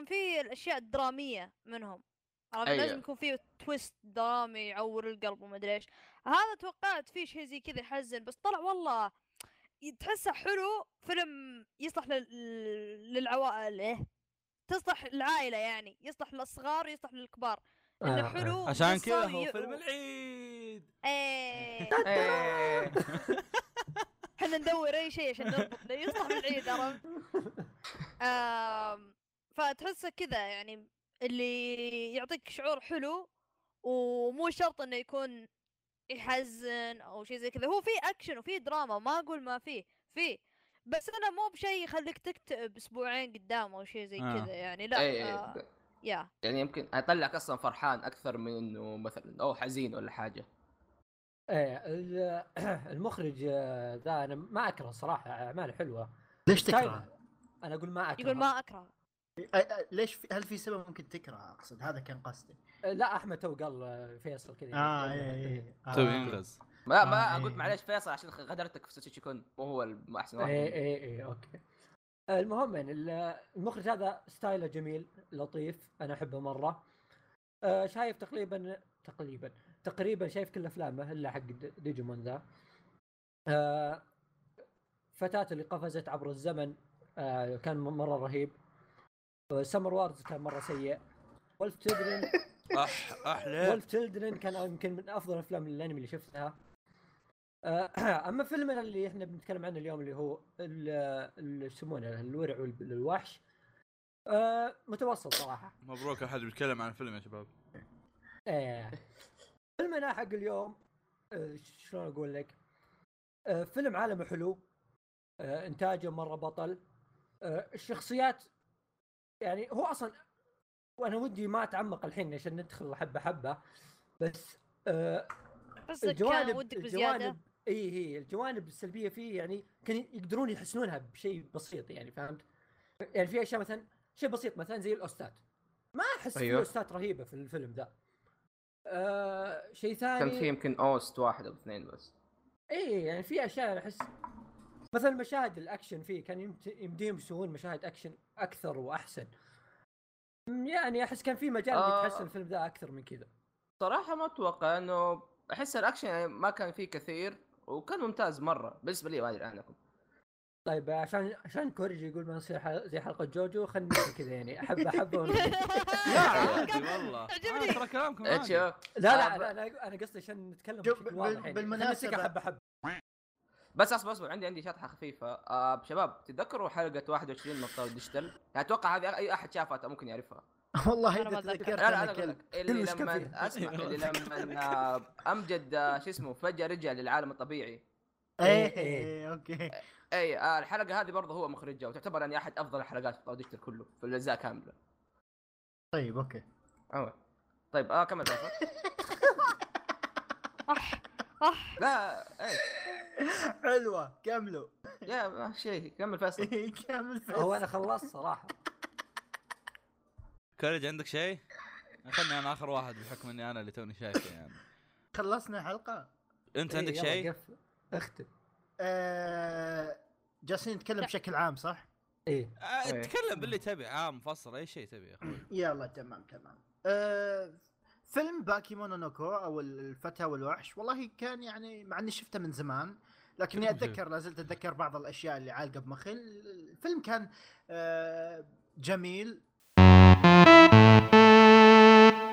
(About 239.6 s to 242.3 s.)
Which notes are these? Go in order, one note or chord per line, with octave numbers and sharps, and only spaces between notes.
F#2
F3
E4
A2
A3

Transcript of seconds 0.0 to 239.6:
في الأشياء الدرامية منهم. عرفت؟ أيوه. لازم يكون في twist درامي يعور القلب وما أدري إيش. هذا توقعت فيه شيء زي كذا يحزن بس طلع والله تحسه حلو فيلم يصلح لل... للعوائل إيه. تصلح العائلة يعني يصلح للصغار ويصلح للكبار. إنه آه، حلو عشان كذا هو فيلم العيد. إيه. إيه. إحنا ندور أي شيء عشان نربط يصلح بالعيد عرفت؟ فتحسه كذا يعني اللي يعطيك شعور حلو ومو شرط إنه يكون يحزن أو شيء زي كذا. هو في أكشن وفي دراما ما أقول ما فيه فيه بس أنا مو بشيء يخليك تكتئب أسبوعين قدام أو شيء زي آه. كذا يعني لا إيه. آه يا. يعني يمكن يطلعك أصلا فرحان أكثر من إنه مثلا أو حزين ولا حاجة. إيه ال- المخرج آه، ذا أنا ما أكره صراحة أعماله حلوة. ليش تكره؟ أنا أقول ما أكره. يقول ما أكره. ليش في هل في سبب ممكن تكره؟ أقصد هذا كان قصدي. لا أحمد تو قال آه، فيصل كذا. آه اي اي تو آه. ينغز. ما ما آه، قلت إيه. معليش فيصل عشان غدرتك في سوتشي كون مو هو احسن واحد. اي اي اي أوكي. المهم يعني ال- المخرج هذا style ه جميل لطيف أنا أحبه مرة. آه، شايف تقريبا تقريبا تقريبا شايف كل أفلامه إلا حق ديجيمون ذا. آه، فتاة اللي قفزت عبر الزمن آه، كان مرة رهيب. Summer Wars كان مرة سيء. Wolf Children أح أحلى. ولف تشيلدرن كان يمكن من أفضل أفلام الأنمي اللي شفتها. أما فيلمنا اللي إحنا بنتكلم عنه اليوم اللي هو ال- ال- إيش يسمونه الورع والوحش آه، متوسط صراحة. مبروك أحد بيتكلم عن الفيلم يا شباب. إيه. فيلمنا حق اليوم آه، شلون أقول لك؟ آه، فيلم عالمه حلو آه، إنتاجه مرة بطل آه، الشخصيات يعني هو أصلا وأنا ودي ما أتعمق الحين عشان ندخل حبة حبة بس آه، بس كان ودك بزيادة؟ الجوانب إي هي الجوانب السلبية فيه يعني كان يقدرون يحسنونها بشيء بسيط يعني فهمت؟ يعني في أشياء مثلا شيء بسيط مثلا زي ال OST ات ما أحس أيوه. أيوه. في OST ات رهيبة في الفيلم ذا آه شيء كان ثاني في يمكن OST واحد أو اثنين بس إي يعني في أشياء أحس مثلا مشاهد الأكشن فيه كان يمديهم يسوون مشاهد أكشن أكثر وأحسن يعني أحس كان في مجال. آه. يتحسن الفيلم ذا أكثر من كذا صراحة ما أتوقع إنه أحس الأكشن يعني ما كان فيه كثير وكان ممتاز مرة بالنسبة لي ما أدري عنكم طيب عشان عشان كوريجي يقول ما نصير حل- زي حلقة جوجو خلينا كذا يعني. حبه حبه ون- لا عادي والله. ترى كلامكم لا لا آه، أنا أنا أنا قصدي عشان نتكلم بشكل واضح يعني. بالمناسبة- خلينا حبه حبه بس أصبر أصبر عندي عندي شطحة خفيفة. آه شباب تتذكروا حلقة 21 نقطه ديجيتال أتوقع هذه أي أحد شافها ممكن يعرفها. والله أنا ما لا لا أنا أنا لك اللي لما؟ أسمع اللي لما أمجد آه، شو اسمه فجأة رجع للعالم الطبيعي. إيه إيه. إيه أوكي. اي آه الحلقة هذه برضه هو مخرجها وتعتبر يعني أحد أفضل الحلقات في ديجيتال كله في الأجزاء كاملة. طيب أوكي. أوه. طيب آه كمل. أح أح. لا إيه. حلوة. كملوا. يا ما شيء. كمل فيصل. إيه، كمل فيصل. هو أنا خلصت صراحة. كوريج عندك شيء؟ خلني أنا آخر واحد بحكم إني أنا اللي توني شايفه يعني خلصنا الحلقة أنت إيه، عندك يلا شيء؟ اختم آه جالسين نتكلم. بشكل عام صح؟ إيه آه، إيه. تكلم باللي تبي عام مفصل أي شيء تبي يا أخوي يلا تمام تمام آه فيلم باكي مونونوكو أو الفتى والوحش والله كان يعني مع إني شفته من زمان لكني أتذكر لا زلت أتذكر بعض الأشياء اللي عالقة بمخي الفيلم كان آه جميل